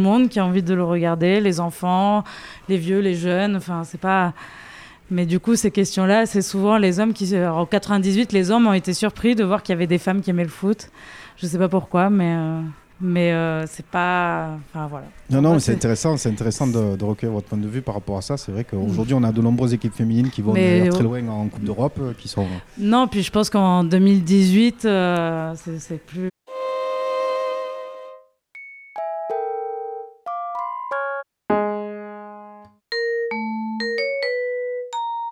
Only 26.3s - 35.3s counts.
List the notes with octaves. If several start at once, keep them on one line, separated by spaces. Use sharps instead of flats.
C5 D#5
C#7
E5 G#5
A4 A#4 G5
F5 D6
B5 C6
C#5 G#5 C#6 F6 G#6
G#3
A#4
A3
A#4
C#5
B4
A#5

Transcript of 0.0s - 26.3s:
monde qui a envie de le regarder, les enfants, les vieux, les jeunes. Enfin, c'est pas. Mais du coup, ces questions-là, c'est souvent les hommes qui. alors, en 98, les hommes ont été surpris de voir qu'il y avait des femmes qui aimaient le foot. Je sais pas pourquoi, mais. euh, mais euh, c'est pas. Enfin, voilà. Non, non, c'est intéressant, c'est intéressant de, de recueillir votre point de vue par rapport à ça. C'est vrai qu'aujourd'hui, on a de nombreuses équipes féminines qui vont Mais très loin en Coupe d'Europe, euh, qui sont. Non, puis je pense qu'en 2018, euh, c'est plus.